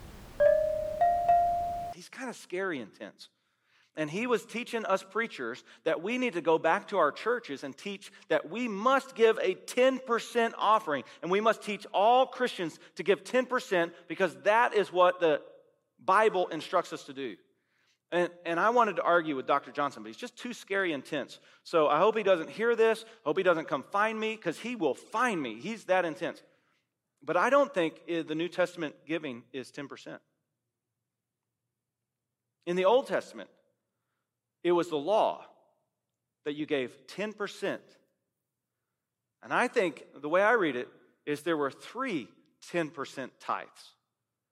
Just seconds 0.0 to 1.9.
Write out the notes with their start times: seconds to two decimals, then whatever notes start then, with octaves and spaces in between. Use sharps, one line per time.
0.40 D5
0.46 D#5
1.01 F5
1.29 F5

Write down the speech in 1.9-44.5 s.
He's kind of scary intense. And he was teaching us preachers that we need to go back to our churches and teach that we must give a 10% offering. And we must teach all Christians to give 10% because that is what the Bible instructs us to do. And, and I wanted to argue with Dr. Johnson, but he's just too scary intense. So I hope he doesn't hear this. Hope he doesn't come find me because he will find me. He's that intense. But I don't think eh, the New Testament giving is 10%. In the Old Testament, it was the law that you gave 10% And I think the way I read it is there were three 10% tithes.